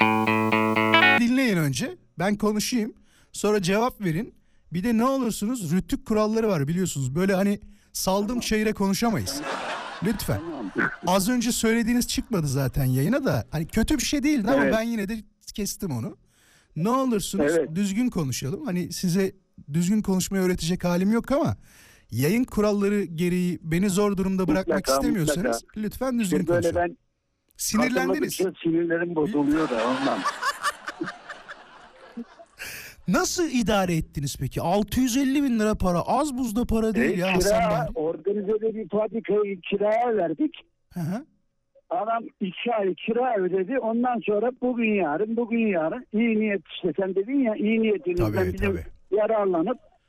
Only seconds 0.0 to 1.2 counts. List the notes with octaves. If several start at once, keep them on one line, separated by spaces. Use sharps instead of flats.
A2
A2
A2
A2
E4
C#4 F#4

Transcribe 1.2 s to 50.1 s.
dinleyin önce. Ben konuşayım. Sonra cevap verin. Bir de ne olursunuz rütük kuralları var biliyorsunuz. Böyle hani saldım çayıra konuşamayız. Lütfen. Az önce söylediğiniz çıkmadı zaten yayına da. Hani kötü bir şey değil ama Evet. ben yine de kestim onu. Ne olursunuz Evet. düzgün konuşalım. Hani size düzgün konuşmayı öğretecek halim yok ama yayın kuralları gereği beni zor durumda bırakmak Mutlaka, istemiyorsanız lütfen düzgün İşte konuşalım. ben Sinirlendiniz. sinirlerim bozuluyor da ondan. Nasıl idare ettiniz peki? 650 bin lira para az buzda para değil E, ya Hasan kira, Bey. organize bir fabrikayı kiraya verdik. Hı hı. Adam iki ay kira ödedi. Ondan sonra bugün yarın, bugün yarın iyi niyet işte sen dedin ya iyi niyetinizden Tabii, bizim tabii. Yararlanıp